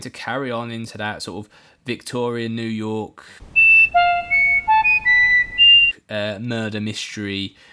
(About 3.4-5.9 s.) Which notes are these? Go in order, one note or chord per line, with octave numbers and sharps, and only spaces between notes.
E7
F5
C#7
A5
D#7
B6
F7